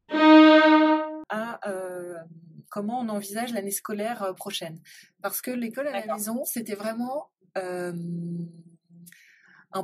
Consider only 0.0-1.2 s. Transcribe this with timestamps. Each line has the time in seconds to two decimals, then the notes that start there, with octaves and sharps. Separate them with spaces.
0.14 D#4